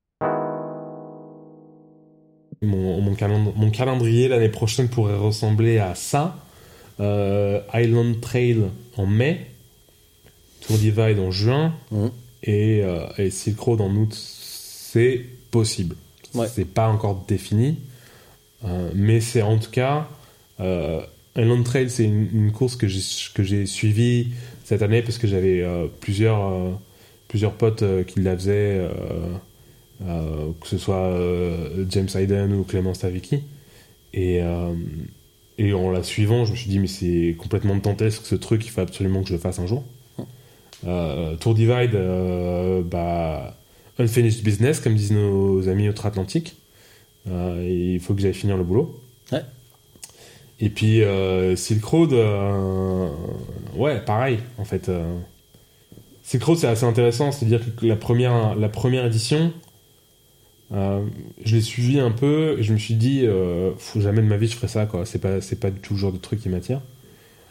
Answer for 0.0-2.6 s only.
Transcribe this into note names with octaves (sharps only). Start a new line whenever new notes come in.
D#3 G#3 B3 E4 F#4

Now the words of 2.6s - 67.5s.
Mon, mon, calend- mon calendrier l'année prochaine pourrait ressembler à ça. Euh, Island Trail en mai, Tour Divide en juin, Mhm. et, euh, et Silk Road en août, c'est possible. Ouais. C'est pas encore défini, euh, mais c'est en tout cas euh, Island Trail, c'est une, course que j'ai suivie cette année parce que j'avais euh, plusieurs euh, plusieurs potes euh, qui la faisaient, que ce soit James Hayden ou Clément Stavicki, et en la suivant, je me suis dit mais c'est complètement dantesque ce truc, il faut absolument que je le fasse un jour. Tour Divide, bah, unfinished business, comme disent nos amis outre-Atlantique. Il faut que j'aille finir le boulot. Ouais. Et puis euh, Silk Road, euh, ouais, pareil, en fait. euh. Silk Road, c'est assez intéressant, c'est-à-dire que la première, la première édition, je l'ai suivi un peu et je me suis dit, euh, faut jamais de ma vie je ferai ça, quoi. C'est pas, c'est pas du tout le genre de truc qui m'attire.